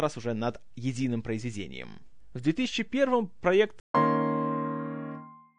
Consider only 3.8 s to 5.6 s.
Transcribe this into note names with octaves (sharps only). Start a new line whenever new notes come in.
D#3 A#3 C#4 C6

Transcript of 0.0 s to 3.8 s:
раз уже над единым произведением. В 2001 проект